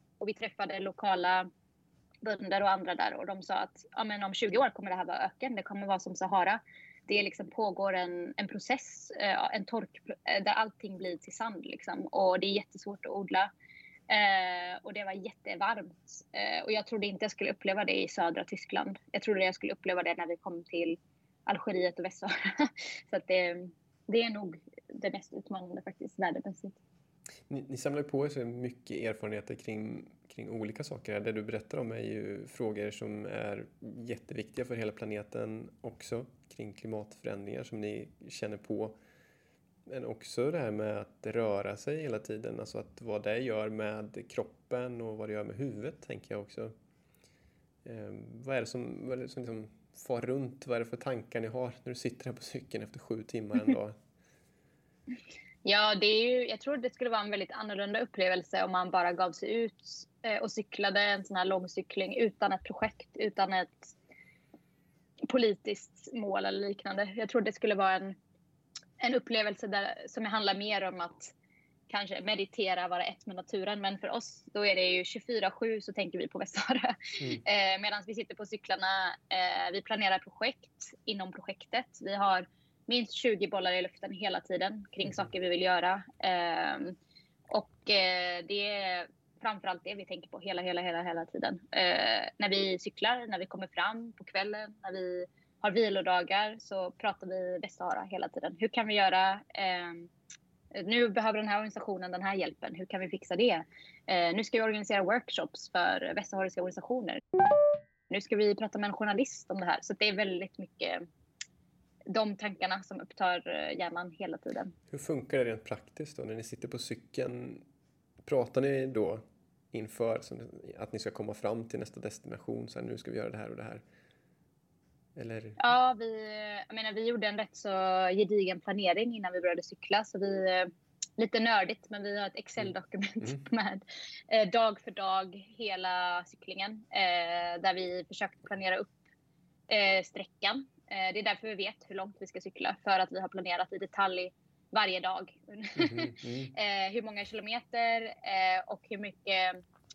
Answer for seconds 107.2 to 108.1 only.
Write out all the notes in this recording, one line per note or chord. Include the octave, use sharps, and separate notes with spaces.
F#4
G5
G#5
D5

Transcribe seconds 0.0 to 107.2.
Och vi träffade lokala bönder och andra där och de sa att ja, men om 20 år kommer det här vara öken. Det kommer vara som Sahara. Det liksom pågår en, en process, eh, en tork, eh, där allting blir till sand. Liksom. Och det är jättesvårt att odla. Eh, och det var jättevarmt. Eh, och jag trodde inte jag skulle uppleva det i södra Tyskland. Jag trodde jag skulle uppleva det när vi kom till Algeriet och Västsahara. Så att det, det är nog det mest utmanande faktiskt, värdemässigt. Ni, ni samlar på er så mycket erfarenheter kring, kring olika saker. Det du berättar om är ju frågor som är jätteviktiga för hela planeten också, kring klimatförändringar som ni känner på. Men också det här med att röra sig hela tiden, alltså att vad det gör med kroppen och vad det gör med huvudet, tänker jag också. Eh, vad är det som, vad är det som liksom far runt? Vad är det för tankar ni har när du sitter här på cykeln efter sju timmar en dag? ja, det är ju, jag tror det skulle vara en väldigt annorlunda upplevelse om man bara gav sig ut eh, och cyklade en sån här långcykling utan ett projekt, utan ett politiskt mål eller liknande. Jag tror det skulle vara en, en upplevelse där, som handlar mer om att kanske meditera, vara ett med naturen. Men för oss då är det ju 24-7 så tänker vi på Västsahara. Mm. Eh, Medan vi sitter på cyklarna, eh, vi planerar projekt inom projektet. Vi har minst 20 bollar i luften hela tiden kring mm. saker vi vill göra. Eh, och det är framförallt det vi tänker på hela, hela, hela, hela tiden. Eh, när vi cyklar, när vi kommer fram på kvällen, när vi har vilodagar så pratar vi Västsahara hela tiden. Hur kan vi göra eh, nu behöver den här organisationen den här hjälpen. Hur kan vi fixa det? Eh, nu ska vi organisera workshops för västsahariska organisationer.